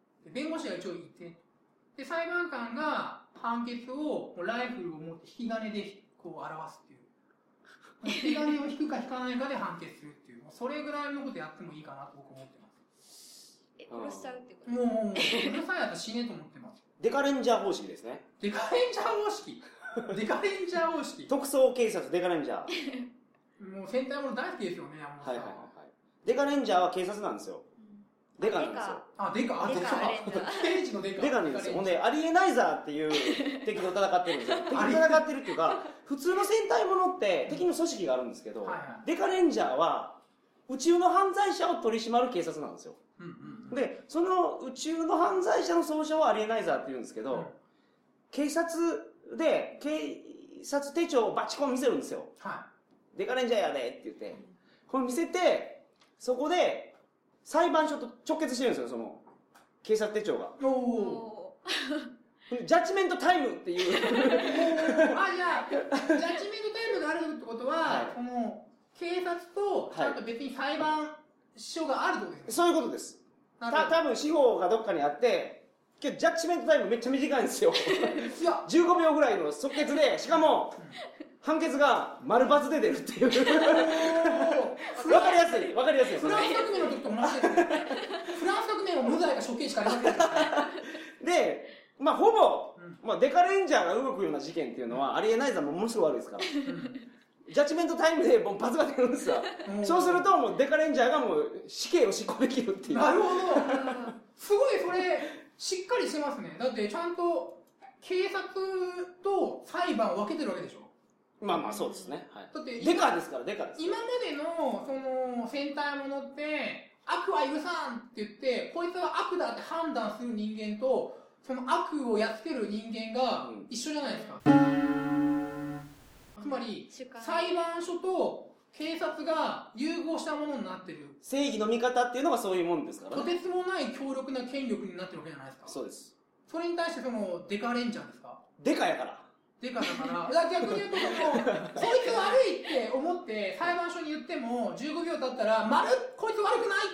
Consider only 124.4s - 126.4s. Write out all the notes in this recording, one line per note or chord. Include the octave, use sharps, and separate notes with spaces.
D3 C#4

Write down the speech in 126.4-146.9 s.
うんつまり、裁判所と警察が融合したものになってる。正義の味方っていうのがそういうもんですからね。とてつもない強力な権力になってるわけじゃないですか。そうです。それに対してその、デカレンジャーですか？デカやから。デカだから、逆に言うとその、こいつ悪いって思って裁判所に言っても、15秒経ったら、まるっこいつ悪くない